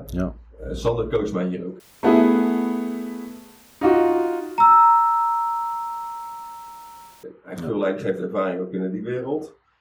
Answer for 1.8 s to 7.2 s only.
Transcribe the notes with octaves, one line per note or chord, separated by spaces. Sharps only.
A3 B3 E4 G#4
D#4 F4 F#4
A#5 E6